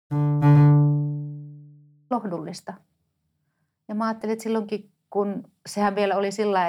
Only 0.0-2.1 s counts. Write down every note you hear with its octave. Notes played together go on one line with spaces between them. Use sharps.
D3
D3